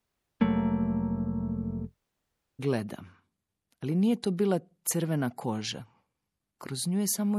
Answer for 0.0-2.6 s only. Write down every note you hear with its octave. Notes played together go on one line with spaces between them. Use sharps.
F1 F#3 A3 A#3